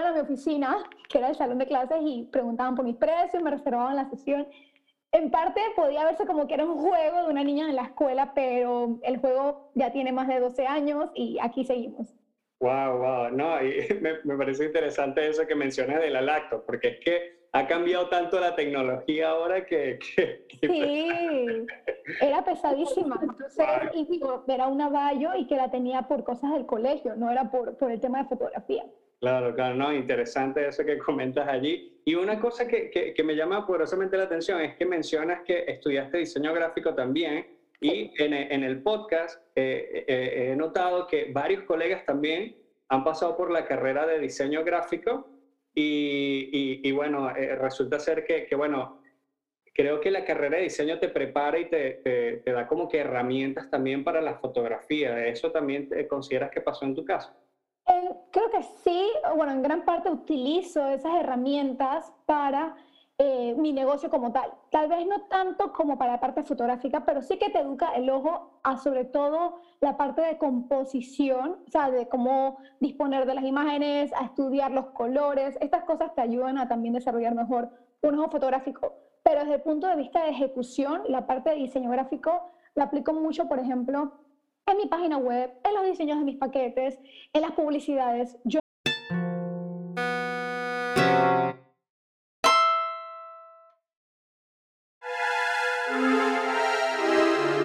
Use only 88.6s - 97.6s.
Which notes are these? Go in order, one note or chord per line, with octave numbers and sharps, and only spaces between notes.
A#4 A5
F3 F#4
B3
C3 F3 C#4 F#4 E5
E5 C6
B4 F5 G#5 A5
C4 G#4 A4 F5
E5 G5 A#5 F6
E4 G4 G#4 D#5 C6 E6
D3 F4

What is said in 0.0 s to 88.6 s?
a mi oficina, que era el salón de clases, y preguntaban por mis precios, me reservaban la sesión. En parte podía verse como que era un juego de una niña en la escuela, pero el juego ya tiene más de 12 años y aquí seguimos. Wow, wow. No, me, me parece interesante eso que mencionas de la lacto, porque es que ha cambiado tanto la tecnología ahora que... sí, era pesadísima. Entonces, y digo, era una Bayo y que la tenía por cosas del colegio, no era por, por el tema de fotografía. Claro, claro, no, interesante eso que comentas allí. Y una cosa que, que, me llama poderosamente la atención es que mencionas que estudiaste diseño gráfico también y en, en, el podcast eh, eh, he notado que varios colegas también han pasado por la carrera de diseño gráfico y, bueno, eh, resulta ser que, bueno, creo que la carrera de diseño te prepara y te, te, da como que herramientas también para la fotografía. ¿Eso también consideras que pasó en tu caso? Eh, creo que sí, bueno, en gran parte utilizo esas herramientas para eh, mi negocio como tal. Tal vez no tanto como para la parte fotográfica, pero sí que te educa el ojo a sobre todo la parte de composición, o sea, de cómo disponer de las imágenes, a estudiar los colores. Estas cosas te ayudan a también desarrollar mejor un ojo fotográfico. Pero desde el punto de vista de ejecución, la parte de diseño gráfico la aplico mucho, por ejemplo, en mi página web, en los diseños de mis paquetes, en las publicidades. Yo